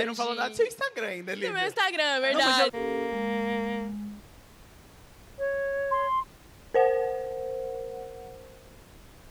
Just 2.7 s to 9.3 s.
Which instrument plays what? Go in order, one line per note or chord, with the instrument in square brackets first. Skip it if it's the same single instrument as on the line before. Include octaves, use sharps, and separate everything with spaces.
[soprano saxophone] A#3 [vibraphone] C#4 G4 A4
[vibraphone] G#3
[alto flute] C#5
[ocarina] C6
[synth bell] A#4 C5 F#5